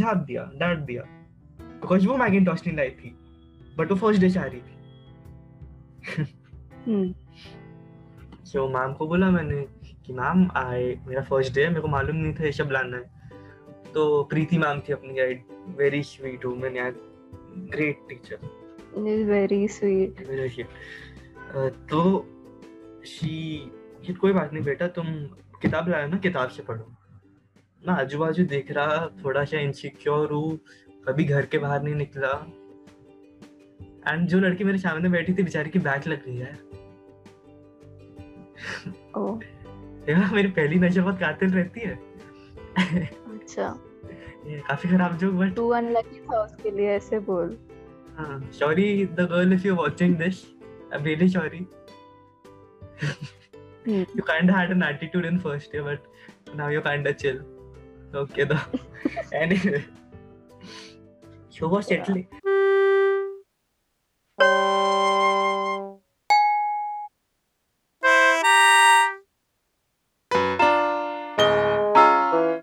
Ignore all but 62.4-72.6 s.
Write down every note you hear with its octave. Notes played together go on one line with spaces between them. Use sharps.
G4
G3 C#5 C6
G#5
E4 C5
G4 A#5
F#2 B4
D4 F4 A#5 E7
D1 G#3 D#5 G7
C#4 F4 A#5 E6
E3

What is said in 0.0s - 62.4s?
झाप दिया डांट दिया बिकॉज़ वो मैकिनटॉश नहीं लाई थी बट वो फ़र्स्ट डे आ रही थी Hmm. सो मैम को बोला मैंने कि मैम आए मेरा फ़र्स्ट डे है मेरे को मालूम नहीं था ये सब लाना है तो प्रीति मैम थी अपनी गाइड वेरी स्वीट वुमन यार ग्रेट टीचर very sweet. मेरा shit. तो शी कि कोई बात नहीं बेटा तुम किताब लाए ना किताब से पढ़ो। मैं आजू बाजू देख रहा थोड़ा सा इनसिक्योर हूँ कभी घर के बाहर नहीं निकला। एंड जो लड़की मेरे सामने बैठी थी बेचारी की बैक लग रही है Oh, मेरी पहली नज़र बहुत कातिल रहती है। अच्छा। ये काफ़ी खराब जोक बट तू अनलकी था उसके लिए ऐसे बोल। हाँ sorry the girl if you watching this I am really sorry. You kind of had an attitude in first year, but now you're kind of chill. Okay, though. anyway, so was Yeah. settling